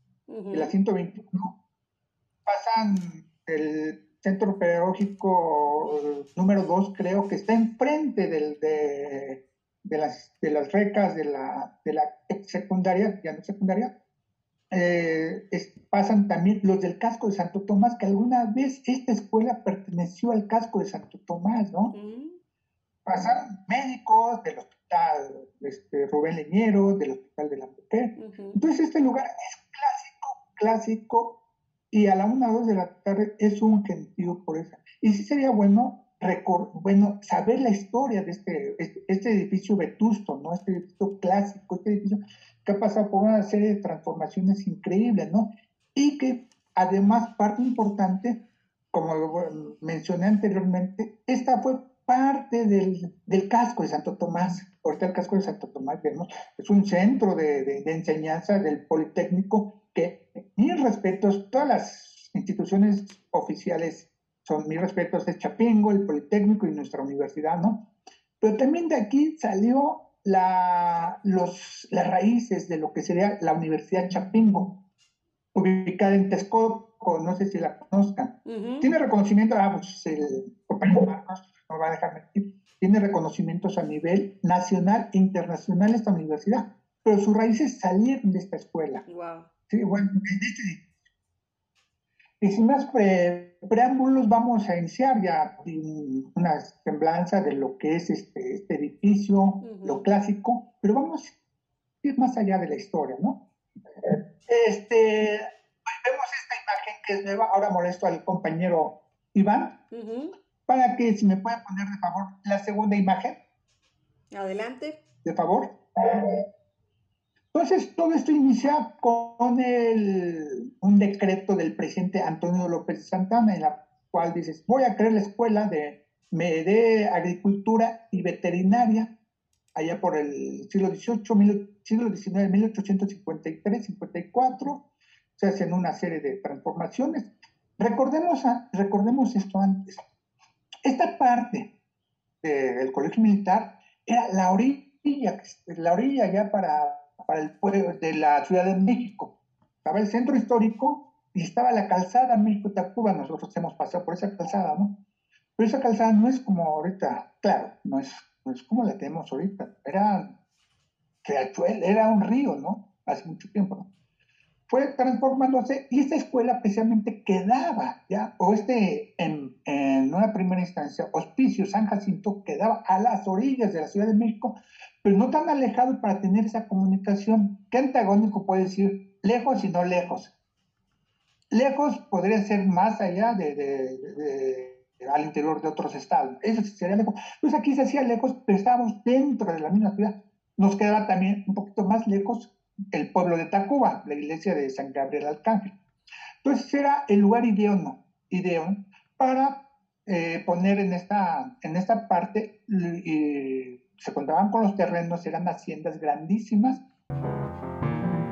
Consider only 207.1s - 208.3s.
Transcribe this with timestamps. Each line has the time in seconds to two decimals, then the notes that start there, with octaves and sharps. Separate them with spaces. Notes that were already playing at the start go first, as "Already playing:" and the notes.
Already playing: E2 C#3
207.22 C3 F3 G#3 B3
207.42 F2
207.62 C3 F3
207.82 A#2 D3
207.92 D#3
208.02 F3 G3 C4
208.12 E3